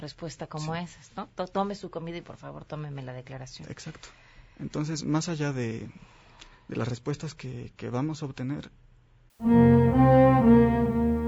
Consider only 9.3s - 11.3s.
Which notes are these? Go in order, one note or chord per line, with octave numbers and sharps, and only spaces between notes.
F2 C3 A#3
C2 C3 C4
D2 C3 A#3
D#2 A#3